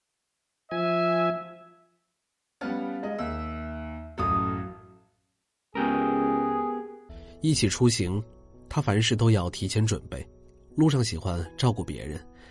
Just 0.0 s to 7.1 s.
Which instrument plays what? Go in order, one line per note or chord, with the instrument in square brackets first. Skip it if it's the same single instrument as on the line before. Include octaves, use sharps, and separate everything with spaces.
[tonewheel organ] F3 G#5 [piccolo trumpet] E5
[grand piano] G3 B3 C#4 [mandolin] F5 F#5 A5
[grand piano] G#3 D#5
[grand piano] D#2 [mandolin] E5
[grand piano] A1 F#2 F#3 [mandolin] A4 F5 D#6
[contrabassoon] C#2 [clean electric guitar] B3 G4 A#4 [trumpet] G#4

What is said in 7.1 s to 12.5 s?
一起出行。她凡事都要提前准备，路上喜欢照顾别人，